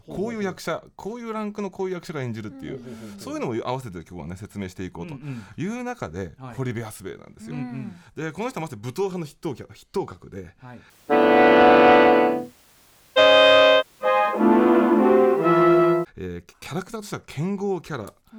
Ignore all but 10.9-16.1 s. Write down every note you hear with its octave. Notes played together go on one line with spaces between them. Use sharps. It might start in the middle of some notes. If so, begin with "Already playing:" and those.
F2 A2 D3 B3
C#4 G#4 C5 D#5
C5 D#5 G#5
A3 B3 D4 E4 F4
C4 F#4 G4
E3 F3 F4 E5